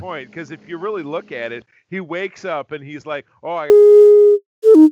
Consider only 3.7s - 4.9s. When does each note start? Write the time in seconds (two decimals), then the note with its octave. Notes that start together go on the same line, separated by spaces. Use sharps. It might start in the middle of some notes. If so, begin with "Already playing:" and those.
Already playing: G#4
4.64 A4
4.75 D#4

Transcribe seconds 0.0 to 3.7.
point. Because if you really look at it, he wakes up and he's like, "Oh, I